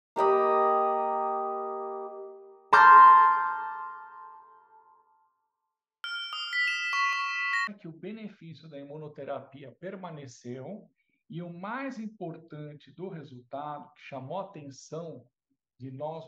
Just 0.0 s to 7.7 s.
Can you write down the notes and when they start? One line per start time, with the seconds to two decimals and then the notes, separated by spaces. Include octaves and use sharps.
0.16 A#3 G4 D#5 B5
2.73 A5 A#5 C6 D6 F6 G6
6.04 F6
6.33 D#6
6.53 B6
6.68 E7
6.93 C#6
7.13 C#6
7.53 A#6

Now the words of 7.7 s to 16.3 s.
é que o benefício da imunoterapia permaneceu e o mais importante do resultado, que chamou a atenção de nós